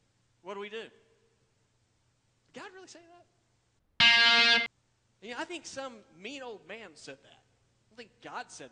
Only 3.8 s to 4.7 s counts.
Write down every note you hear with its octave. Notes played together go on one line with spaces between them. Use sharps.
A#3